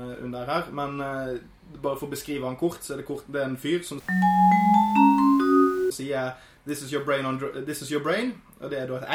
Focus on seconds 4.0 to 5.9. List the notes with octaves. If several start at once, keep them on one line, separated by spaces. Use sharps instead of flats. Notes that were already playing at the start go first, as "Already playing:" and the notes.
F#3
G#5
G#3 G#5
A5
C#4 A#5
C6
F#4 D#6